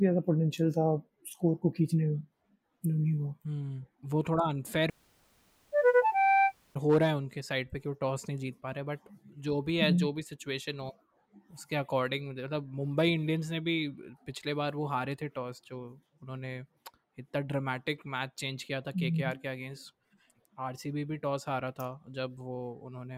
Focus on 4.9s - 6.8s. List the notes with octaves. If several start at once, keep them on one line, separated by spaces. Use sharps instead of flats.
D5
B4
B4
A5
G5